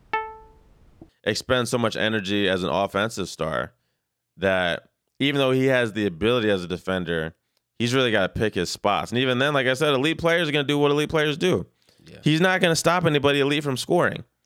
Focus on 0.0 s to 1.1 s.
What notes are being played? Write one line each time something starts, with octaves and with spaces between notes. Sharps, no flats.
A4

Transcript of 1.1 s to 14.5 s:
expend so much energy as an offensive star that even though he has the ability as a defender, he's really got to pick his spots. And even then, like I said, elite players are going to do what elite players do. Yeah. He's not going to stop anybody elite from scoring.